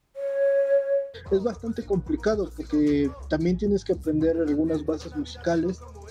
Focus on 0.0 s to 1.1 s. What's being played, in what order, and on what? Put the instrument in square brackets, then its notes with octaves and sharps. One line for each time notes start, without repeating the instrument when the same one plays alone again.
[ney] C#5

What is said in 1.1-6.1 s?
es bastante complicado porque también tienes que aprender algunas bases musicales.